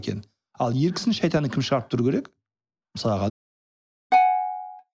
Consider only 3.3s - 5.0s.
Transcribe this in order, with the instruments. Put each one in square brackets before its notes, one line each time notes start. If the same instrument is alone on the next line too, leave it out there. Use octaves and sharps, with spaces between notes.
[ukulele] F#5 G#5